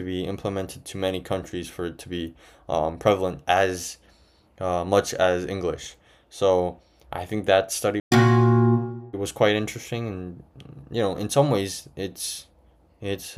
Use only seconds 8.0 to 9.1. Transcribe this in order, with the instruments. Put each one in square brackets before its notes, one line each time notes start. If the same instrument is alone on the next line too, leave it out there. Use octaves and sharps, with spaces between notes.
[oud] A#2 F#4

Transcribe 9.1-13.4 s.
was quite interesting, and you know, in some ways, it's it's